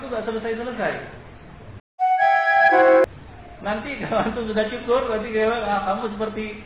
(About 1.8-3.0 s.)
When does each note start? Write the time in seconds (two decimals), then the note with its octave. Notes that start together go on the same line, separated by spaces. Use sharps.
1.99 F#5
2.19 E5 G5 G#6
2.71 E4 F#4 C5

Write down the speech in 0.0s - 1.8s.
itu gak selesai-selesai